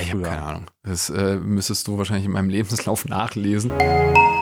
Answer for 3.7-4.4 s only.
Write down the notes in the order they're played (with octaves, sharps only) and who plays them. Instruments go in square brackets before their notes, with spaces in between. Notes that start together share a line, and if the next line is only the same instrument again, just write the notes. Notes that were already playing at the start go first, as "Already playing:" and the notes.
Already playing: [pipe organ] E2 C#3 G#3 C#4
[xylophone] F#5
A#5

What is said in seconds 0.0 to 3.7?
Ich habe keine Ahnung. Das äh, müsstest du wahrscheinlich in meinem Lebenslauf nachlesen.